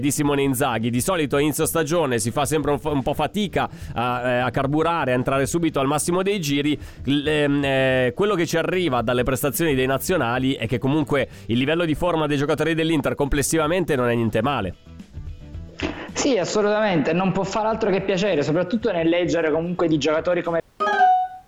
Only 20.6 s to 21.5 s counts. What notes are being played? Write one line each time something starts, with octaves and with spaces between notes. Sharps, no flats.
D#5
G#5
G5
F#5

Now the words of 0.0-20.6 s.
di Simone Inzaghi. Di solito a inizio stagione si fa sempre un, f- un po' fatica a, eh, a, carburare, a entrare subito al massimo dei giri. L- ehm, eh, quello che ci arriva dalle prestazioni dei nazionali è che comunque il livello di forma dei giocatori dell'Inter complessivamente non è niente male. Sì, assolutamente, non può fare altro che piacere, soprattutto nel leggere comunque di giocatori come